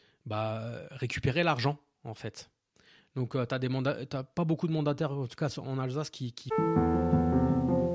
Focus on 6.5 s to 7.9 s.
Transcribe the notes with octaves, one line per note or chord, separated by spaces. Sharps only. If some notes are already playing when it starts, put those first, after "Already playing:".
Already playing: A4
E3
E2
F3
E2
C3
E2
F3